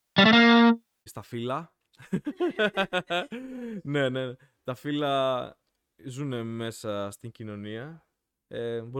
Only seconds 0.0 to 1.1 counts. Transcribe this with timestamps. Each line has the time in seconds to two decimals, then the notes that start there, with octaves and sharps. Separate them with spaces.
0.18 G3
0.25 A3
0.33 A#3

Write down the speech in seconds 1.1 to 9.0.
στα φύλλα. ναι, ναι. Τα φύλλα ζουν μέσα στην κοινωνία. Ε, μπορούμε